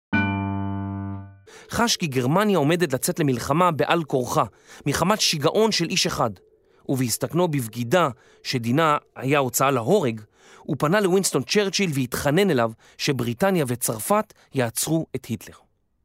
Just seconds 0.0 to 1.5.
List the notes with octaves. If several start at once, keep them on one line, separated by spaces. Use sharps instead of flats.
G2 F#6 D7